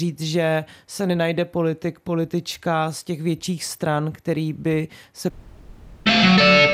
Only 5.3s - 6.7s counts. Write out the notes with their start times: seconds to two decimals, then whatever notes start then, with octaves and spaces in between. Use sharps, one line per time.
6.07 A3 F5
6.23 F#3
6.38 A4 D5